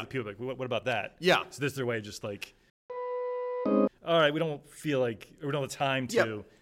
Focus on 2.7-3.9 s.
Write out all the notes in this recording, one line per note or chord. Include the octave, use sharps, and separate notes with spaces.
B4
G#3 C4 C#4 D#4 D#5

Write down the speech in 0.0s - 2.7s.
the People are like, what, what about that? Yeah. So this is their way of just like,